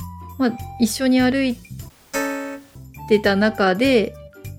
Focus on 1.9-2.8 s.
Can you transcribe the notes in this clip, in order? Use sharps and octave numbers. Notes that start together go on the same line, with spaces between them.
C#4 D#4 A4